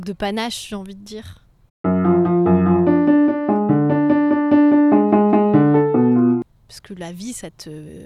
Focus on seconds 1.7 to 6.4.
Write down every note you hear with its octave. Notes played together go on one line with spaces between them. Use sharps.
F#2
F3
F3
F#2
F3
D4
D4
D4
G#3
D3
D4
D4
D4
D4
D4
G#3
G#3
G#3
D3
A4
B2
F4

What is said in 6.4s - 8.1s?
Parce que la vie, ça te.